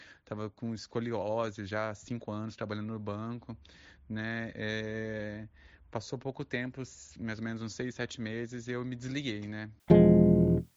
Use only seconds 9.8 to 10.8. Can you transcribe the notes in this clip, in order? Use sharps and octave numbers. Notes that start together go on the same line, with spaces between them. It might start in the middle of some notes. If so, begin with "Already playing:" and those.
E1 F3 G#3